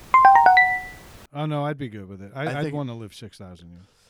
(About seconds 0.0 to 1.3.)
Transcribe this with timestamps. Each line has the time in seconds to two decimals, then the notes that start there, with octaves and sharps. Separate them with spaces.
0.14 C6
0.25 G5
0.35 A#5
0.46 F#5
0.57 B6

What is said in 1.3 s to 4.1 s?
Oh, no, I'd be good with it. I, I I'd think- want to live 6,000 years.